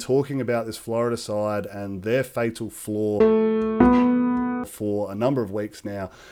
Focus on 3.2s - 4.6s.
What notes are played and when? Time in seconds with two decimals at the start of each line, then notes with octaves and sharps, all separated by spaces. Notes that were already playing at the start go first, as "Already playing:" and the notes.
Already playing: A3
3.80 B3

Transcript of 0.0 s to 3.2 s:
talking about this Florida side and their fatal flaw